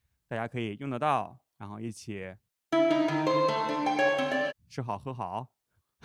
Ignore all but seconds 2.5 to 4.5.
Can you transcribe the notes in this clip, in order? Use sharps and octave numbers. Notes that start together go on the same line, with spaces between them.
E4
D#4
D#3
C5
A3
D4
G5
C#5
C4
D5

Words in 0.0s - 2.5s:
大家可以用得到，然后一起